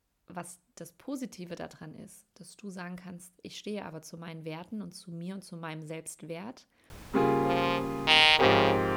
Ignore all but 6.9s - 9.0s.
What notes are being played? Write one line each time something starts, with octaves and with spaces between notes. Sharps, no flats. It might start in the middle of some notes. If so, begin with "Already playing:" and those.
C#3 G3 A#3 F4 G#4
F3
D#3
G#2 C#3 F3 C4 G4 A#4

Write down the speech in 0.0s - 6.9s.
was das Positive daran ist, dass du sagen kannst, ich stehe aber zu meinen Werten und zu mir und zu meinem Selbstwert